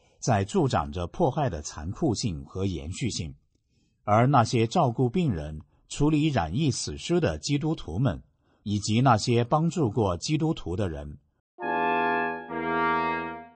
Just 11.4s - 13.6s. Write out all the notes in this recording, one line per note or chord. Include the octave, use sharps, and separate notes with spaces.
E2 D4 F4 D5 G#5 A5
E2 A#3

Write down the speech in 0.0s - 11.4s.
在助长着迫害的残酷性和延续性。而那些照顾病人、处理染疫死尸的基督徒们，以及那些帮助过基督徒的人，